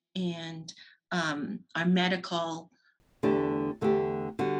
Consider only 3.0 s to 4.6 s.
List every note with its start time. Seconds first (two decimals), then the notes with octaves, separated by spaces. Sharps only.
3.23 E2 D3 A3 D4 G4
3.81 E2 D3 A3 D4 G4
4.39 D3 G3 B3 F#4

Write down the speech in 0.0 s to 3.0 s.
and um, our medical